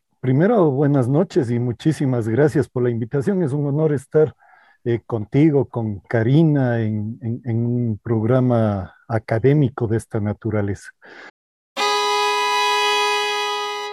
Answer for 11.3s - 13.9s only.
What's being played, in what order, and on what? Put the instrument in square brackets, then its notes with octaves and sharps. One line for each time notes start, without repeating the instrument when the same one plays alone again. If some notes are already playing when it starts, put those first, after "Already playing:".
[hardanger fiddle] G#4 B5